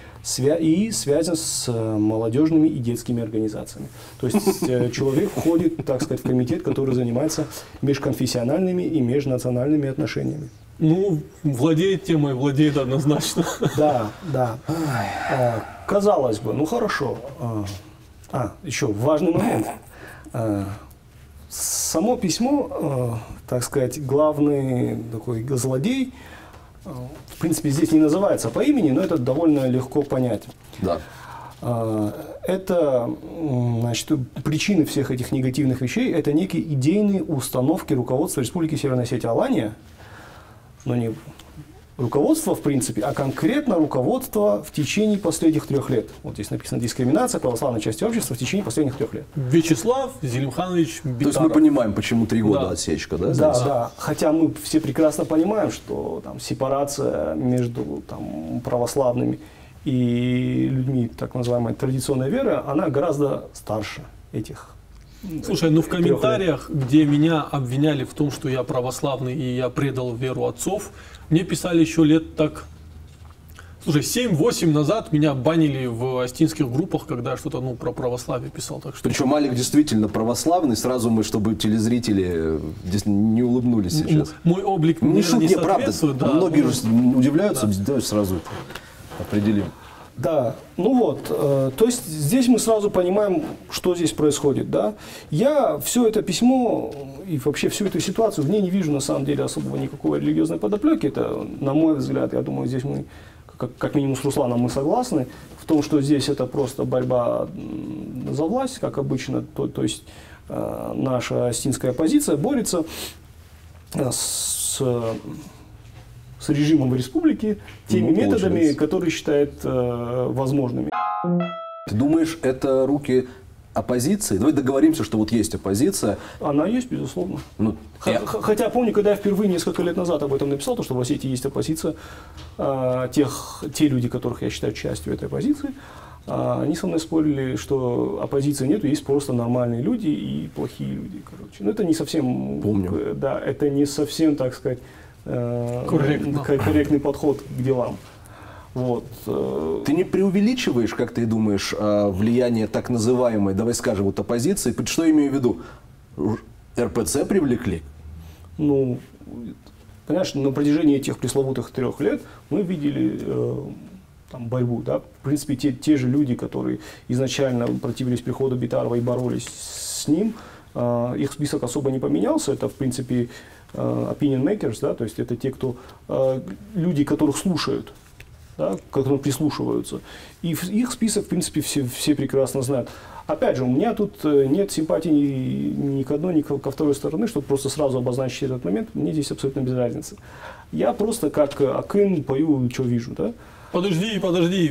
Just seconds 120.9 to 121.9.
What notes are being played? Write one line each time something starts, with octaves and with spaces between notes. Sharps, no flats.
F5 F#5 G#5 C6 D#6 E6
F3
E5 E6